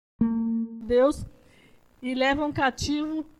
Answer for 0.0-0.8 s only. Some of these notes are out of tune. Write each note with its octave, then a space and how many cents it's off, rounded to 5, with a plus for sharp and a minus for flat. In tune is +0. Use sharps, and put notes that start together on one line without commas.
A#3 -40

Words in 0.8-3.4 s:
Deus e levam cativo